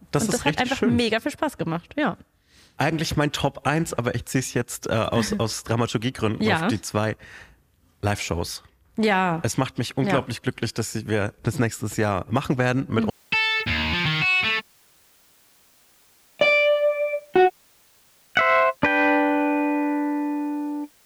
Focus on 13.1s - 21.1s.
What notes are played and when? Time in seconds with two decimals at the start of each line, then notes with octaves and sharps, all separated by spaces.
13.33 A4
13.68 D#2
13.93 F3
14.06 D#3
14.22 F#4
14.44 A3
16.41 D5
17.36 F#4
18.37 C5 E5 F#5
18.83 D4 B4 G5